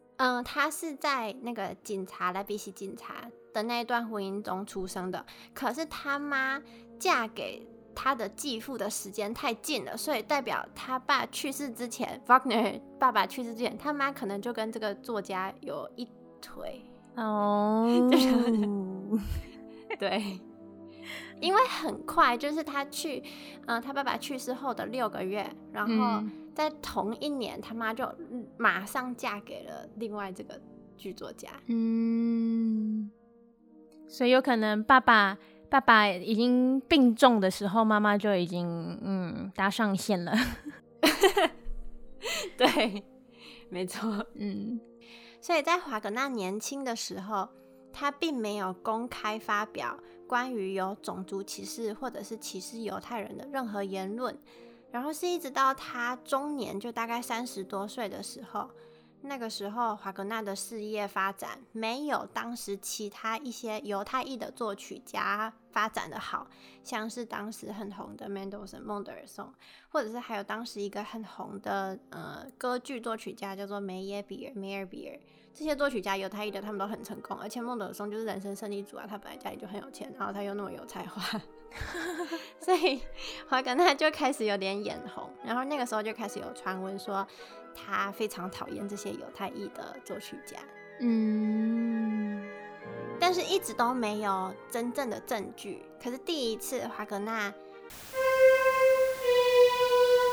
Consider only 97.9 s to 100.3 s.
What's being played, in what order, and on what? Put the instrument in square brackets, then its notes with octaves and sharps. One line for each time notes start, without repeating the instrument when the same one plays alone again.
[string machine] C5
B4